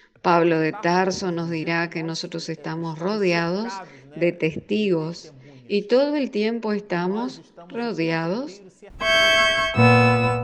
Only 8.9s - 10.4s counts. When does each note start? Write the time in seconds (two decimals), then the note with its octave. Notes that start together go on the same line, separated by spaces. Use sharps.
9.02 E5 C#6 G6 G#6
9.76 A#2 B3 E6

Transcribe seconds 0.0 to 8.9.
Pablo de Tarso nos dirá que nosotros estamos rodeados de testigos y todo el tiempo estamos rodeados